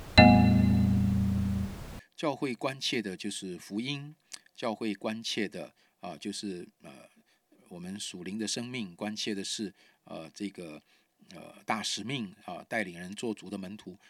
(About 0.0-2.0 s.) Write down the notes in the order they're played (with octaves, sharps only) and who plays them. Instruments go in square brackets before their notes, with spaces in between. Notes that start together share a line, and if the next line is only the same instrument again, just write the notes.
[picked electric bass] F2 A#2 G3 [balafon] A3 B3 D#5